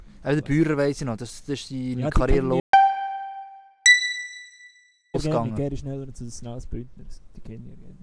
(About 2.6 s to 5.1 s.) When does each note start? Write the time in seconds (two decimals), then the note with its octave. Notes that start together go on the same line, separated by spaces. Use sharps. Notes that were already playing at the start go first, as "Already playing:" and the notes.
2.73 G5
3.86 B6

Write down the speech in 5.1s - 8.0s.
losgegangen. Gary Schneller und so das das- die kennen wir gerne.